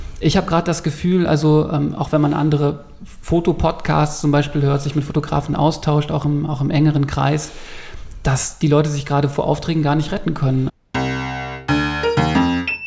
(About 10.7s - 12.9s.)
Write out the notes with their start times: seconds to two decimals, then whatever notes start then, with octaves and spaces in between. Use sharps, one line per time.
10.94 C2
11.68 D2
12.03 A#4
12.17 D#2
12.35 F2
12.68 E7